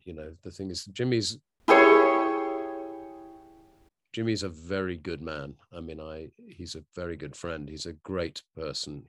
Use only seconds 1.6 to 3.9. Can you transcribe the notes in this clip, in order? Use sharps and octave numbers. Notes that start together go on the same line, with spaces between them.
E4 G4 G#4 C#5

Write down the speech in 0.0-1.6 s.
You know, the thing is, Jimmy's